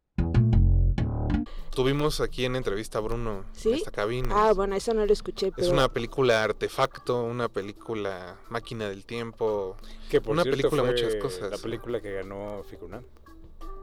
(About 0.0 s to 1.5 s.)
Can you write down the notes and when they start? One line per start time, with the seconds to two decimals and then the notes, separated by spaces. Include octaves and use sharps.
0.18 E2
0.34 A#2 A3
0.53 F1
0.98 D1
1.30 A#3 D4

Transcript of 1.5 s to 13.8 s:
tuvimos aquí en entrevista a Bruno ¿Sí? en esta cabina Ah, bueno, eso no lo escuché, pero es una película artefacto una película máquina del tiempo que por Una cierto película, fue muchas cosas. La película que ganó Ficunam.